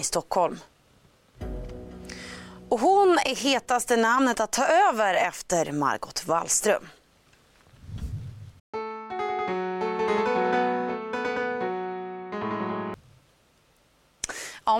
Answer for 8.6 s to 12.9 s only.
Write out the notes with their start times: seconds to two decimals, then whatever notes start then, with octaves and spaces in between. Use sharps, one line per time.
8.74 A3 A4
9.10 F#4
9.19 G#4
9.28 F#4
9.39 G#4
9.48 F#3 F#4
9.81 A3 A4
9.99 A3 A4
10.08 G#3 G#4
10.17 A3 A4
10.26 B3 B4
10.35 F#3 F#4
10.44 A3 A4
10.53 B3 B4
10.88 A3 A4
11.13 B3 B4
11.25 B3 B4
11.36 B3 B4
11.60 F#3 F#4
12.32 G#3
12.41 A2 A3
12.51 G#3
12.60 F#3
12.69 G#3